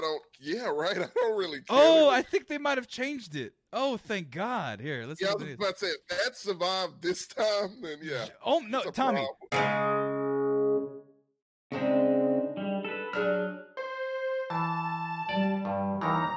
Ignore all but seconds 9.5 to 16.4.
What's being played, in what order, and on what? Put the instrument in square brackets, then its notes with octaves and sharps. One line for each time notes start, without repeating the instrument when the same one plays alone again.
[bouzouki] C#3 E3 G#3
[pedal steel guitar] C#3 C4 [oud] G#3 D4 D#4
[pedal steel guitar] G3
A4 B4
[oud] F#3 D4 G#4 [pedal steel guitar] F6 F#6
[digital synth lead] C5
[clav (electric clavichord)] E3 [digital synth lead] A5
[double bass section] G3 [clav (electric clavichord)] D5
[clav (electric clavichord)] G2
[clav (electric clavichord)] D#2 D#3 E3 [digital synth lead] A#5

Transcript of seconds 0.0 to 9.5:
don't. Yeah. Right. I don't really. Care. Oh, I think they might have changed it. Oh, thank God. Here, let's. Yeah. I was what it is. about to say if that survived this time, then yeah. Oh no, Tommy, problem.